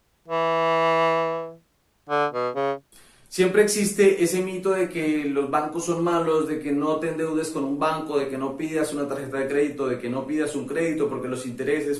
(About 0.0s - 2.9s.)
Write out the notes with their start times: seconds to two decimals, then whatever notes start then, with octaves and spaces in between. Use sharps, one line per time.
0.28 E3
2.10 D3
2.33 B2
2.56 C#3